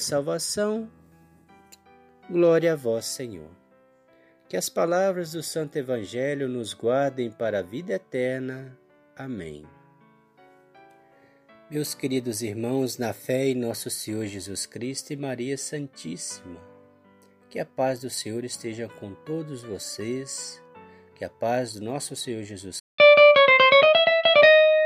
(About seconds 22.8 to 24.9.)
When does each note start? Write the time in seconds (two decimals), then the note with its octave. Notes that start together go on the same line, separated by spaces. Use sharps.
23.00 D5
23.17 D5
23.36 C#5
23.48 C5
23.60 C5
23.72 C#5
23.83 D#5
23.95 E5
24.07 E5
24.25 E5
24.36 D5
24.43 D#5